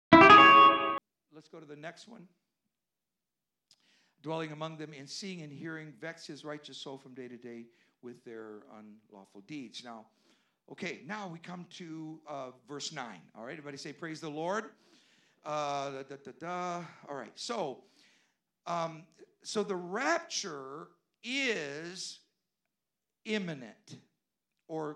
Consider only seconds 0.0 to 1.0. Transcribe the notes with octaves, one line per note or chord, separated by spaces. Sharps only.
E4
G4
G#4
C#5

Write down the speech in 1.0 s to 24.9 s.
Let's go to the next one. Dwelling among them and seeing and hearing vex his righteous soul from day to day with their unlawful deeds. Now, okay, now we come to uh, verse 9. All right, everybody say, Praise the Lord. Uh, da, da, da, All right, so, um, so the rapture is imminent or